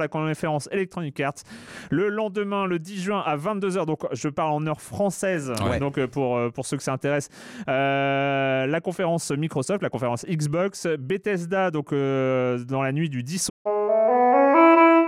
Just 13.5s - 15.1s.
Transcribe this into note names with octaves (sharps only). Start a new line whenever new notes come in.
G#3
A3
B3
C#4
E4
E4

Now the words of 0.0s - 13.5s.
la conférence Electronic Arts. Le lendemain, le 10 juin à 22h, donc je parle en heure française. Ouais. Donc pour pour ceux que ça intéresse, euh, la conférence Microsoft, la conférence Xbox, Bethesda, donc euh, dans la nuit du 10